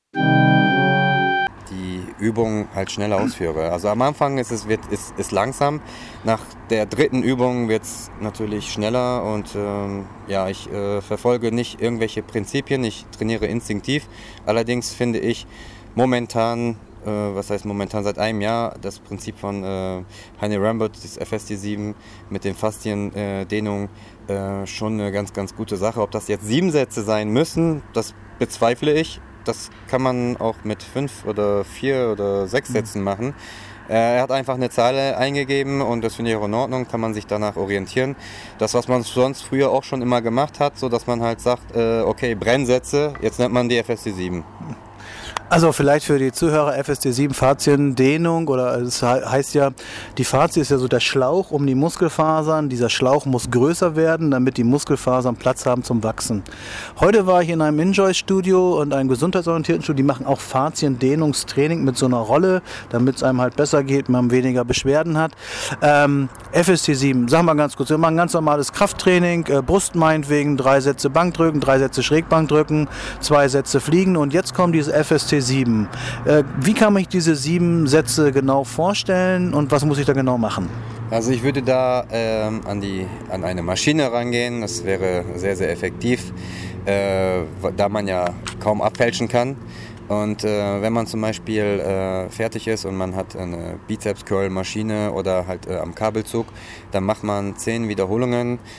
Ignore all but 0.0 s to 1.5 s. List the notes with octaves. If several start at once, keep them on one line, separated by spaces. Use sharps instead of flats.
C3 D#3 G3 G5
C#3 F#3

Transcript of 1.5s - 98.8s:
die Übung halt schneller ausführe. Also am Anfang ist es wird, ist, ist langsam. Nach der dritten Übung wird es natürlich schneller und ähm, ja, ich äh, verfolge nicht irgendwelche Prinzipien. Ich trainiere instinktiv. Allerdings finde ich momentan äh, was heißt momentan seit einem Jahr, das Prinzip von äh, Heine Rambert, das FST7 mit den Fasziendehnungen, äh, schon eine ganz, ganz gute Sache. Ob das jetzt sieben Sätze sein müssen, das bezweifle ich. Das kann man auch mit fünf oder vier oder sechs mhm. Sätzen machen. Äh, er hat einfach eine Zahl eingegeben und das finde ich auch in Ordnung, kann man sich danach orientieren. Das, was man sonst früher auch schon immer gemacht hat, so dass man halt sagt, äh, okay, Brennsätze, jetzt nennt man die FST 7. Also vielleicht für die Zuhörer FSD7 Fasziendehnung oder es heißt ja, die Fazie ist ja so der Schlauch um die Muskelfasern. Dieser Schlauch muss größer werden, damit die Muskelfasern Platz haben zum Wachsen. Heute war ich in einem Enjoy-Studio und einem gesundheitsorientierten Studio, die machen auch Fasziendehnungstraining mit so einer Rolle, damit es einem halt besser geht, man weniger Beschwerden hat. Ähm, FST7, sagen wir ganz kurz, wir machen ganz normales Krafttraining, äh, Brust meinetwegen, drei Sätze Bankdrücken, drei Sätze Schrägbankdrücken, zwei Sätze Fliegen und jetzt kommen die ist FST 7. Äh, wie kann man sich diese sieben Sätze genau vorstellen und was muss ich da genau machen? Also ich würde da ähm, an, die, an eine Maschine rangehen, das wäre sehr, sehr effektiv, äh, da man ja kaum abfälschen kann. Und äh, wenn man zum Beispiel äh, fertig ist und man hat eine Bizeps-Curl-Maschine oder halt äh, am Kabelzug, dann macht man 10 Wiederholungen,